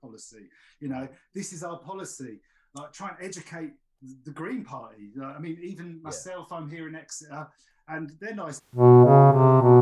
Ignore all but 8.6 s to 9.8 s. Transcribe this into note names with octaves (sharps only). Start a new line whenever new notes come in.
B2
C#3
C3
B2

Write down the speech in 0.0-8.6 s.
policy. You know, this is our policy. Like, try and educate the Green Party. I mean, even myself, I'm here in Exeter, and they're nice